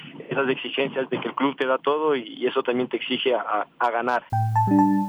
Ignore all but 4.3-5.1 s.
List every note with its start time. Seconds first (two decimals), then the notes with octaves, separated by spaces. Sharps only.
4.32 A2 G5
4.56 A5
4.67 G3 D4
4.79 A5